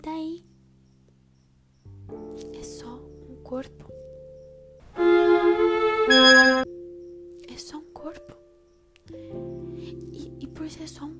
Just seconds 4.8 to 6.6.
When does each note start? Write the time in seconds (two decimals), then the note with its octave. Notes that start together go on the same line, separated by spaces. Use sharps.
4.97 F4 G#4
5.55 A4
6.10 C4 G#6